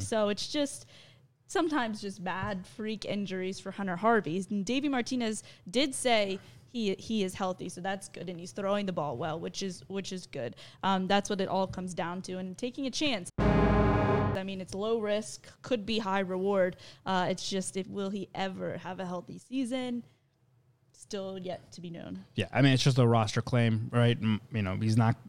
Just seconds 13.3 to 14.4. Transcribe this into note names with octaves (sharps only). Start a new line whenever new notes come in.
A1 G2 C3 G#3